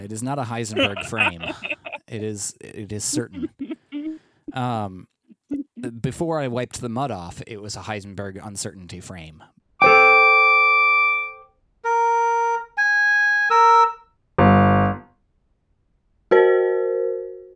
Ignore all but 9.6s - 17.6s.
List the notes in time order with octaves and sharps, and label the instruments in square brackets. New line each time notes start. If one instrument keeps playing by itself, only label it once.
[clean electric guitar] A4 C5 G5 [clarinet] D6
[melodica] A#4
G#5
A#4 E6
[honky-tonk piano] G1
[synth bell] F#4 A#4 C5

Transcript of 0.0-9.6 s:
it is not a Heisenberg frame. It is. It is certain. Um, before I wiped the mud off, it was a Heisenberg uncertainty frame.